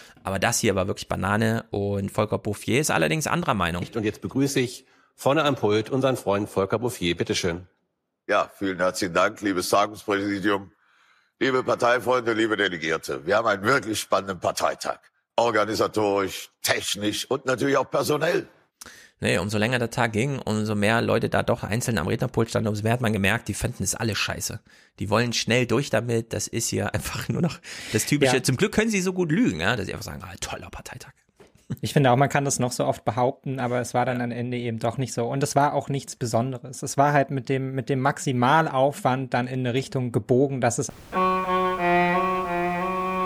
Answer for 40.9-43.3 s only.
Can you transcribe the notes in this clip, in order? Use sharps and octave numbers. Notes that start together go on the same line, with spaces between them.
F#3
F#3
F3
F#3
F3
F#3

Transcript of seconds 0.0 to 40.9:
Aber das hier war wirklich Banane und Volker Bouffier ist allerdings anderer Meinung. Und jetzt begrüße ich vorne am Pult unseren Freund Volker Bouffier. Bitteschön. Ja, vielen herzlichen Dank, liebes Tagungspräsidium, liebe Parteifreunde, liebe Delegierte. Wir haben einen wirklich spannenden Parteitag. Organisatorisch, technisch und natürlich auch personell. Nee, umso länger der Tag ging, umso mehr Leute da doch einzeln am Rednerpult standen, umso mehr hat man gemerkt, die fanden es alle scheiße. Die wollen schnell durch damit, das ist hier einfach nur noch das Typische. Ja. Zum Glück können sie so gut lügen, ja, dass sie einfach sagen, ah, toller Parteitag. Ich finde auch, man kann das noch so oft behaupten, aber es war dann am Ende eben doch nicht so. Und es war auch nichts Besonderes. Es war halt mit dem, mit dem Maximalaufwand dann in eine Richtung gebogen, dass es